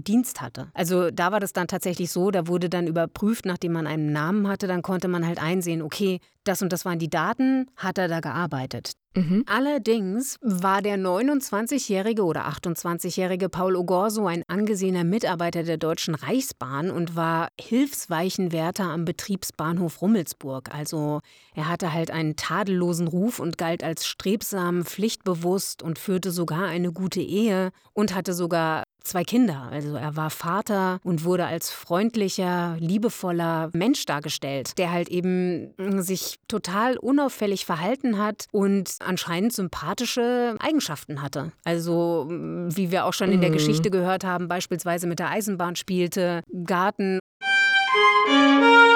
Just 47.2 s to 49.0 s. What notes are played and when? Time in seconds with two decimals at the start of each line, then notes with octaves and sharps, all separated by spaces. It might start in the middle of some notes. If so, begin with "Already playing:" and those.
47.43 G5
47.90 G#4 C6
48.27 C#4 D5
48.60 A#4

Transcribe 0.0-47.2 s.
Dienst hatte. Also da war das dann tatsächlich so, da wurde dann überprüft, nachdem man einen Namen hatte, dann konnte man halt einsehen, okay, das und das waren die Daten, hat er da gearbeitet. Mhm. Allerdings war der 29-jährige oder 28-jährige Paul Ogorso ein angesehener Mitarbeiter der Deutschen Reichsbahn und war Hilfsweichenwärter am Betriebsbahnhof Rummelsburg. Also er hatte halt einen tadellosen Ruf und galt als strebsam, pflichtbewusst und führte sogar eine gute Ehe und hatte sogar zwei Kinder. Also er war Vater und wurde als freundlicher, liebevoller Mensch dargestellt, der halt eben sich total unauffällig verhalten hat und anscheinend sympathische Eigenschaften hatte. Also mm, wie wir auch schon in der Mhm. Geschichte gehört haben, beispielsweise mit der Eisenbahn spielte, Garten,